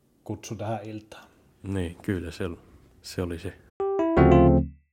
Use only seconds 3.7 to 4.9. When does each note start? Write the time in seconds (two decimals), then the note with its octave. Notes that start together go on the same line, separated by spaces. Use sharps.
3.80 G4
3.99 E4
4.17 D2 C#3 F3 A3 C4 F#4
4.32 F4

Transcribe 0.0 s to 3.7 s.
kutsui tähän iltaan. Niin, kyllä se, se oli se